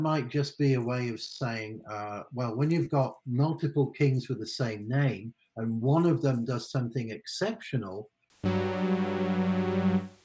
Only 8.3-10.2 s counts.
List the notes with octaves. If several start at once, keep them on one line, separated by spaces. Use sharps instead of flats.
G2 F#3 G3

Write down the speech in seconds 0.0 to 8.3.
might just be a way of saying uh, well when you've got multiple kings with the same name and one of them does something exceptional